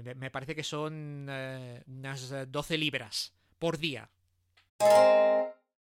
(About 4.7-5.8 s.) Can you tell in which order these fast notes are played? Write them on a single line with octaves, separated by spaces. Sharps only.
G#3 A4 A#4 C4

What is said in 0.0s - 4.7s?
me parece que son eh, unas 12 libras por día.